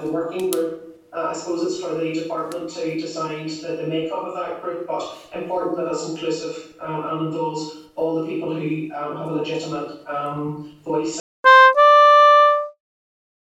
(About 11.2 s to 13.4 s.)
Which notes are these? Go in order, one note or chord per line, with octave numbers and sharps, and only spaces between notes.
C5
D5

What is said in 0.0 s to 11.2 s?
the working group, uh, I suppose it's for the department to decide the, the makeup of that group, but important that it's inclusive um, and involves all the people who um, have a legitimate um, voice